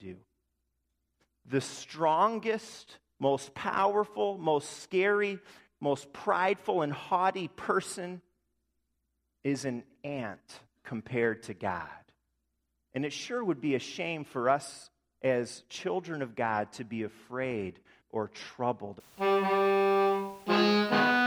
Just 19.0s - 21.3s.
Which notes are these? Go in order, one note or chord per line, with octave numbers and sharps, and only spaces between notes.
G3
G3
F3 G#3
D#3 G#3 B3